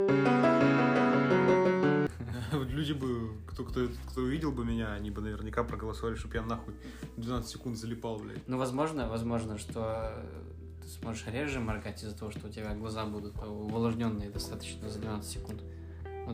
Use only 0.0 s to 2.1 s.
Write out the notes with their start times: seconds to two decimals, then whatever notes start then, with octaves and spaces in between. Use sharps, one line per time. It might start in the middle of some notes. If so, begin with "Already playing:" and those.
Already playing: G3
0.08 C#3
0.25 B3
0.43 E4
0.61 C#3
0.78 B3
0.96 B3
1.13 C#3
1.30 F#3
1.48 F#3
1.65 F#3
1.83 D3